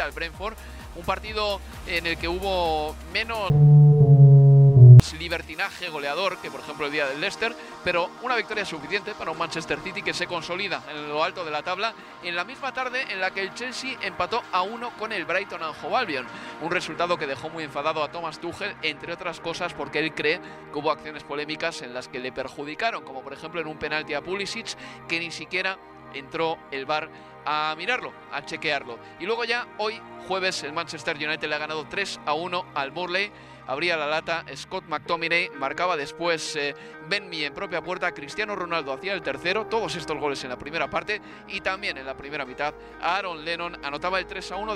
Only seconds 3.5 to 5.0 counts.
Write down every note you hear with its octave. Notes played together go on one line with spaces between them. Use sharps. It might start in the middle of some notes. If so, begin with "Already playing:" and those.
Already playing: D3
C#3
B2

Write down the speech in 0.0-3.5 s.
al Brentford, un partido en el que hubo menos